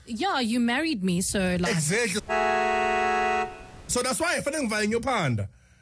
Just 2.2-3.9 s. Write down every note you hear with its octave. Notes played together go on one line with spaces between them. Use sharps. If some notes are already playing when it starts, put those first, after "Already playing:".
A3 F#4 G#4 E5 G#5 A#5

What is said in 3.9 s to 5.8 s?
So that's why fanele ngivale ngiyophanda.